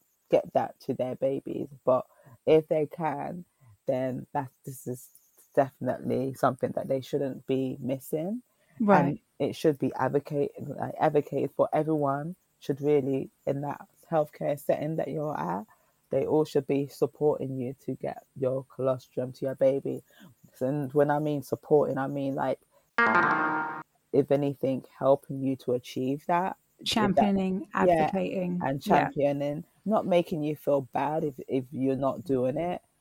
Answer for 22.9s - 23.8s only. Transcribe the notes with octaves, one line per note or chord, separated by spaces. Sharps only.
A#3
A2
F3
D3
D#3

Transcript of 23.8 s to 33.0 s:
if anything, helping you to achieve that. Championing, that, advocating. Yeah, and championing, yeah. not making you feel bad if, if you're not doing it,